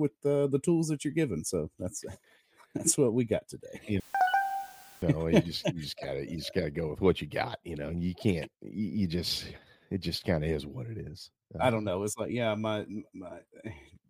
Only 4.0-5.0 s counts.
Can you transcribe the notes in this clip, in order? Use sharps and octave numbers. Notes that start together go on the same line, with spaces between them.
G5
F#5
F#6
G5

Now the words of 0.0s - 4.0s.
with the the tools that you're given. So that's that's what we got today. you